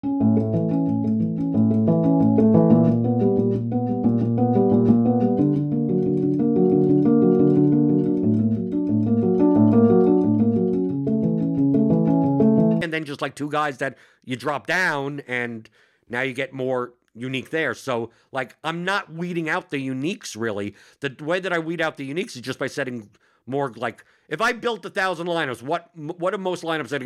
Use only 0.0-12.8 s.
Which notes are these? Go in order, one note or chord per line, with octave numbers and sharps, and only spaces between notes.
C#4
A2
A3
E3
C#4
A2
A3
E3
C#4
A2
A3
E3
C#4
A2
A3
E3
A#2
A#2
B3
G3
A#2
A#2
B3
G3
A#2
A#2
B3
G3
A#2
A#2
B3
G3
D3
D3
A#3
F#3
D3
D3
A#3
F#3
D3
D3
A#3
F#3
D3
D3
A#3
F#3
D4
A2
A#3
F#3
D4
A2
A#3
F#3
D4
A2
A#3
F#3
D4
A2
A#3
F#3
C#4
C#3
A3
E3
C#4
C#3
A3
E3
C#4
C#3
A3
E3